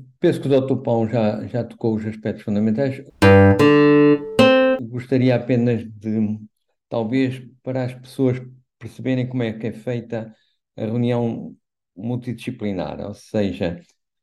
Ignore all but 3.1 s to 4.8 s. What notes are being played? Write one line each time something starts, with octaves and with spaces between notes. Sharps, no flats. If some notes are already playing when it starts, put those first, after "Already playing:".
G2
D3
C4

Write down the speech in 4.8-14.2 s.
Gostaria apenas de, talvez, para as pessoas perceberem como é que é feita a reunião multidisciplinar, ou seja,